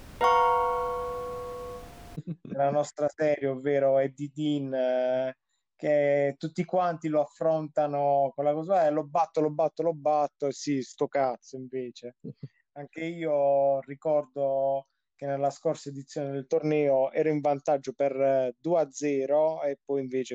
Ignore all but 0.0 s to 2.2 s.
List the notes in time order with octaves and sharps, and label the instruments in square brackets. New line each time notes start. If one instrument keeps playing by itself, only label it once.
[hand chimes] B4 C#6 [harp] F5 F#5 A#5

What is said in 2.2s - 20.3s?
della nostra serie, ovvero Eddie Dean, eh, che tutti quanti lo affrontano con la cosa, eh, lo batto, lo batto, lo batto, e sì, sto cazzo invece. Anche io ricordo che nella scorsa edizione del torneo ero in vantaggio per eh, 2-0 e poi invece